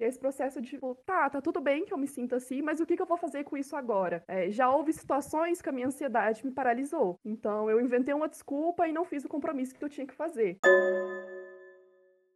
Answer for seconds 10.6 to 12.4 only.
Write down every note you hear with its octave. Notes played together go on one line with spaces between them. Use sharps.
F#4 C#5 D#5 D#6